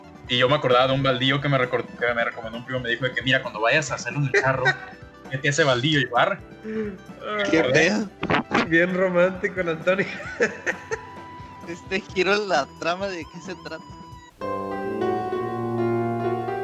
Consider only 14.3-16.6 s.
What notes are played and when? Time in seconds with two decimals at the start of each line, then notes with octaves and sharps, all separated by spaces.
14.40 G2 C5
14.71 G4
14.86 A2
15.01 F#4
15.32 A#2 F#4
15.78 F4
16.20 F4
16.24 F#4
16.48 G4